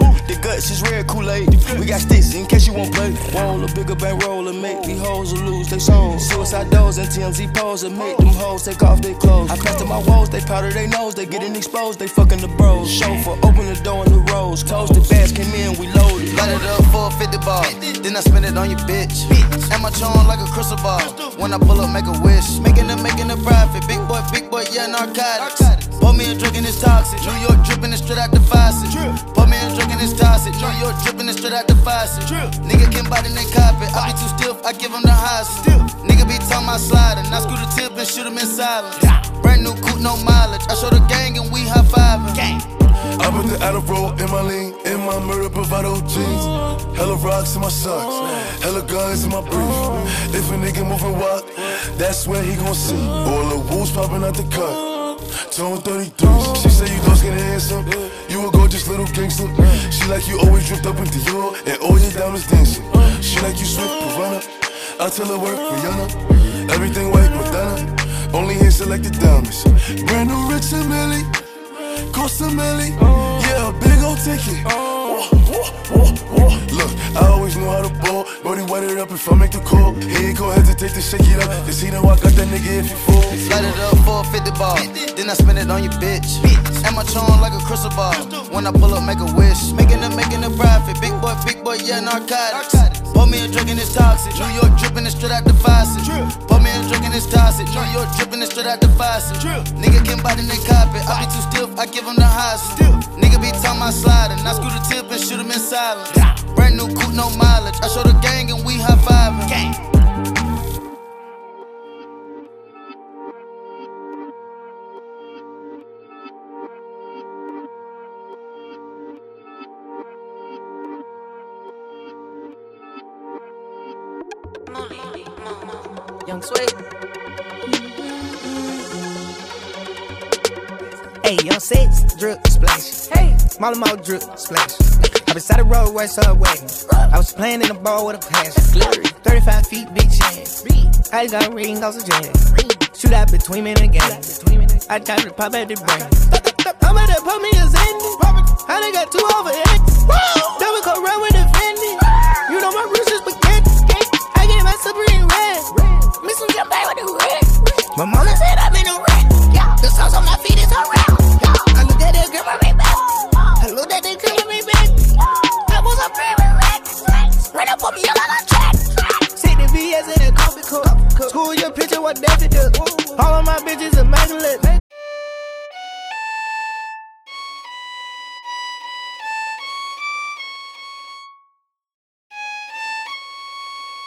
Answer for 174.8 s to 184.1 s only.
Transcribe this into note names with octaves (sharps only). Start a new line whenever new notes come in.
D5
F#5
A5
C#6
B5
B5
B5
A5
C#6
D6
C#6
C#6
G#5
A5
C#6